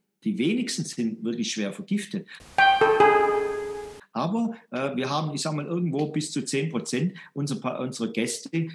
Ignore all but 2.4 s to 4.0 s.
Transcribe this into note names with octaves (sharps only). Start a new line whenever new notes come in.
G5
A4
G#4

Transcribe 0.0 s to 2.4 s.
Die wenigsten sind wirklich schwer vergiftet.